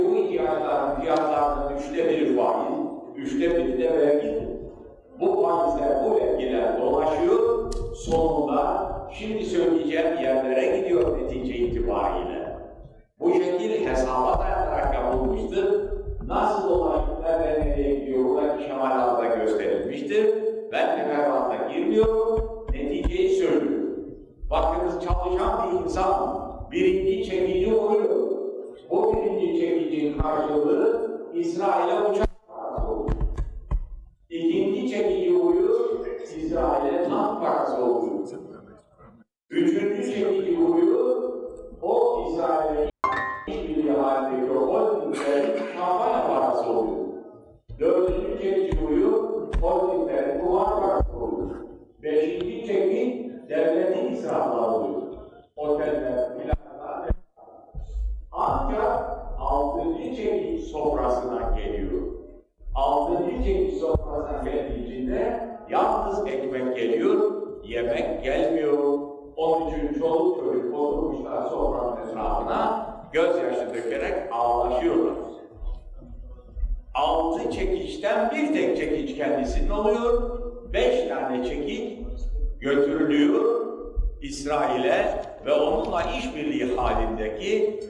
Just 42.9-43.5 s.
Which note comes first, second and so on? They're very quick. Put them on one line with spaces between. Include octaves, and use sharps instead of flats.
C6 G5 A6 A#6